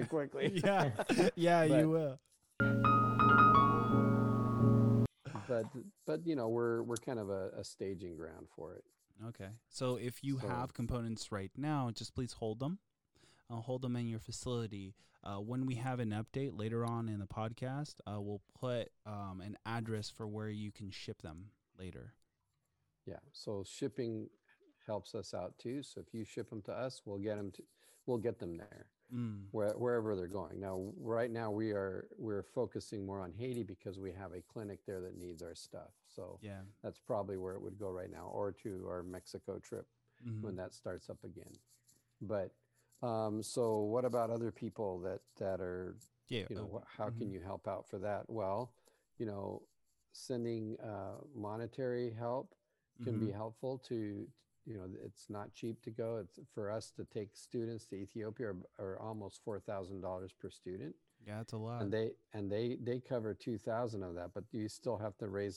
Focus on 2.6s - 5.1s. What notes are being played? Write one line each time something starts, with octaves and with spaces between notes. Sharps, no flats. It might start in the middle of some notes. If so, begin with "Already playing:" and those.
Already playing: A#2 G#3 C#4 F6
D#6
A#2 G#3 C#4 D#6
F6
D#6
C#6
A#2 G#3 C#4
A#2 G#3 C#4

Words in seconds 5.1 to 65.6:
but but you know we're we're kind of a, a staging ground for it. Okay. So if you So- have components right now, just please hold them. Uh, hold them in your facility. Uh, when we have an update later on in the podcast, uh, we'll put um, an address for where you can ship them later. Yeah. So shipping helps us out too. So if you ship them to us, we'll get them to we'll get them there Mm. where, wherever they're going. Now, right now we are we're focusing more on Haiti because we have a clinic there that needs our stuff. So Yeah. that's probably where it would go right now, or to our Mexico trip Mhm. when that starts up again. But um, so what about other people that that are Yeah. you know uh, how can mhm. you help out for that well you know sending uh, monetary help can be Mhm. helpful to you know it's not cheap to go. It's for us to take students to ethiopia are, are almost $4000 per student. Yeah, that's a lot. and they and they they cover 2000 of that but you still have to raise